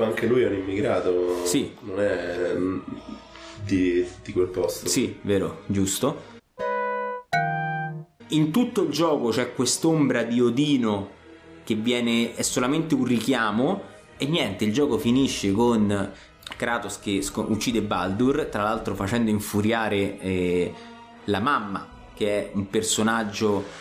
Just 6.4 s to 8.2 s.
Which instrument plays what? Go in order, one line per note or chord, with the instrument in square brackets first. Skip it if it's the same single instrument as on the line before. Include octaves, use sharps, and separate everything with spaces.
[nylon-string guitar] G#3 C#5 D#5 [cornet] B4
[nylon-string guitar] D#3 F3 [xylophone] F5 F#6 C#7 [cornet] G5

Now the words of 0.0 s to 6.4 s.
Comunque anche lui è un immigrato. Sì. Non è mm, di, di quel posto. Sì, vero, giusto.